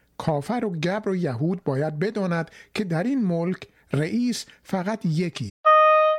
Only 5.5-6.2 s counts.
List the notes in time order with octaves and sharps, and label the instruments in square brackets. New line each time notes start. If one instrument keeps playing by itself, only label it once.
[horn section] D#5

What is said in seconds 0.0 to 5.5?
کافر و گبر و یهود باید بداند که در این ملک رئیس فقط یکی